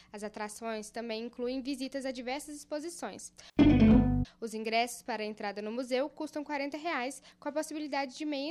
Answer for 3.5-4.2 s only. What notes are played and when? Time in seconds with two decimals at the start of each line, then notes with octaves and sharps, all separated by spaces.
3.59 G1 D4
3.69 B3
3.80 A3
3.87 G1 B3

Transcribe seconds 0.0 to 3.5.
As atrações também incluem visitas a diversas exposições.